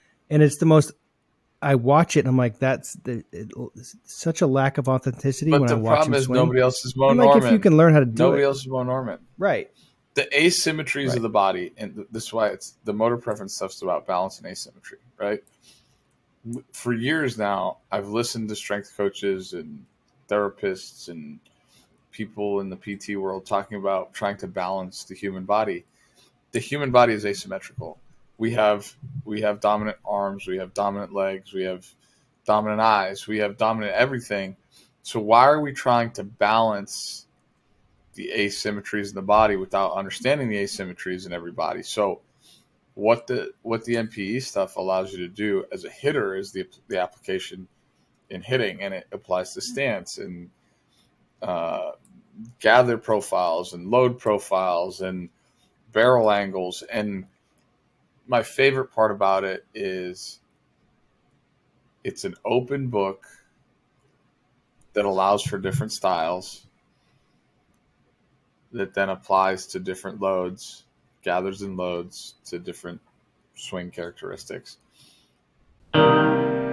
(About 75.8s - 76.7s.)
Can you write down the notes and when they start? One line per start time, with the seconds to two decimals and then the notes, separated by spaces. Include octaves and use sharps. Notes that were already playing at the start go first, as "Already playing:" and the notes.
75.94 C3 D#3 G3 A#3